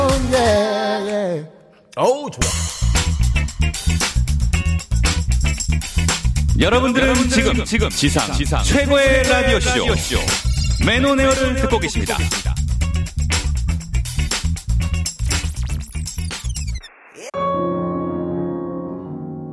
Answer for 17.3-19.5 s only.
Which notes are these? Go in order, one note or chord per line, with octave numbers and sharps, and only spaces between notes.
F2 C#5 C#6
C#3 F3 C4 D#4
F2
C#3 F3 C4 D#4
F2
C#3 F3 C4 D#4
F2
C#3 F3 C4 D#4
F#2
D#3 A#3
F#2